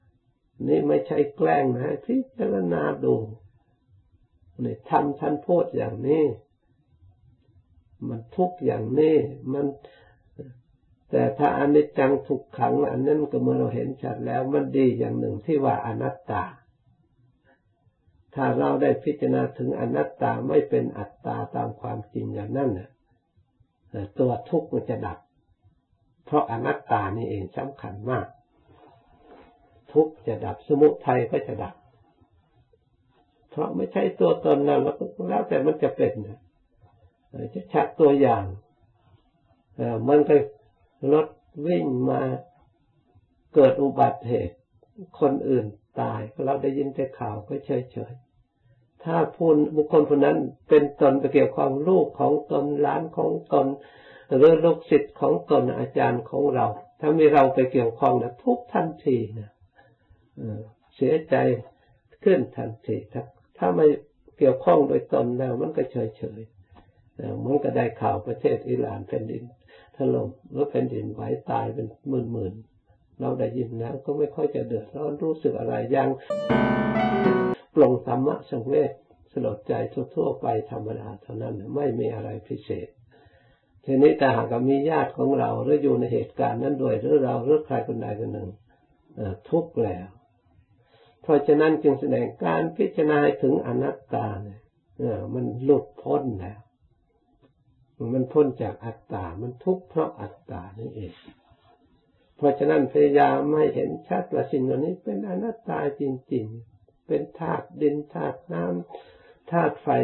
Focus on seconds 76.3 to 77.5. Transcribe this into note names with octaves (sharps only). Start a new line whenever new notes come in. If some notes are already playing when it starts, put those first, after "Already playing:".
Already playing: D5
C#2 B2 A3
E5
F#5
G4
B2 F#3 B3 F#4